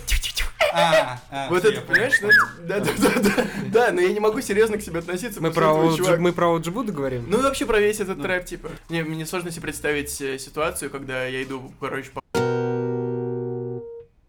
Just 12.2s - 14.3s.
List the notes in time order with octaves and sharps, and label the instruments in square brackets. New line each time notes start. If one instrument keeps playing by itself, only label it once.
[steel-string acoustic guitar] B2 F#4 G4 [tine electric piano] A#4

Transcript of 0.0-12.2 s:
тю-тю-тю. А, а, Вот это, понимаешь, ну, да, да, да, да, да, но я не могу серьезно к себе относиться. Мы про, мы про Оджибуду говорим? Ну и вообще про весь этот Ну. трэп, типа. Не, мне сложно себе представить э, ситуацию, когда я иду, короче, по